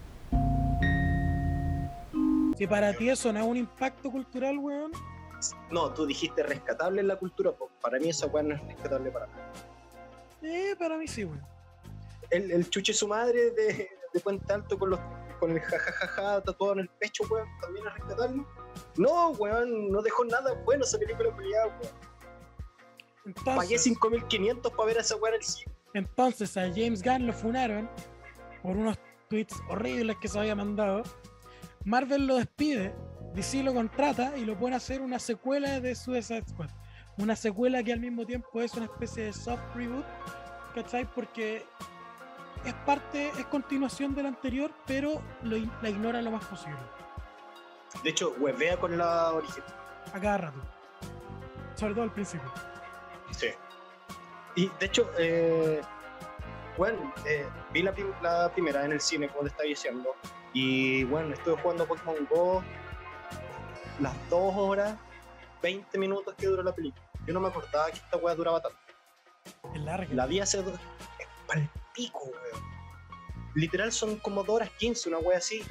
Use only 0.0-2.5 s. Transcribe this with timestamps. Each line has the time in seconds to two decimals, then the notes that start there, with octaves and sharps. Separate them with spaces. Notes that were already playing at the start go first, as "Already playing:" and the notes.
0.32 G#1 E2 C#3 A#3 C4 F5
0.80 F2 C#3 F3 C#4 A#6
2.14 C4 D#4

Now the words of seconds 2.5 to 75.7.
Si para ti eso no es un impacto cultural, weón, No, tú dijiste rescatable en la cultura pop. Para mí esa weá no es rescatable para nada. eh, para mí sí, weón. El, el chuche su madre de, de Puente Alto con los con el jajajaja tatuado en el pecho, weón, también es rescatable. No, weón, no dejó nada bueno esa película peleada, weón. Pagué Entonces, 5.500 para ver a esa weá en el cine. entonces a James Gunn lo funaron por unos tweets horribles que se había mandado. Marvel lo despide, DC lo contrata y lo pone a hacer una secuela de Suicide Squad. Una secuela que al mismo tiempo es una especie de soft reboot, ¿cachai? Porque es parte, es continuación del anterior, pero lo, la ignora lo más posible. De hecho, huevea con la original. A cada rato. Sobre todo al principio. Sí. Y de hecho, eh, bueno, eh, vi la, la primera en el cine, como te estaba diciendo. Y bueno, estuve jugando Pokémon Go las dos horas, 20 minutos que duró la película. Yo no me acordaba que esta weá duraba tanto. Es larga. La vi hace dos. Es pa'l pico, weón. Literal son como 2 horas 15, una wea así.